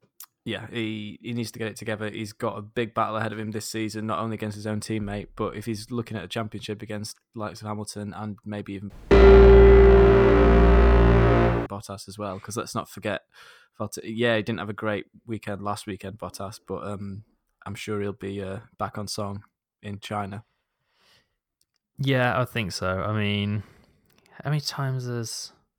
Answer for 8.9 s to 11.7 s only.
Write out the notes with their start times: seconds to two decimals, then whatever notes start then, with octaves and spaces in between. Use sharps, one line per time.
9.11 A#1 G3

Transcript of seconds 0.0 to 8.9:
yeah, he he needs to get it together. He's got a big battle ahead of him this season, not only against his own teammate, but if he's looking at a championship against likes of Hamilton and maybe even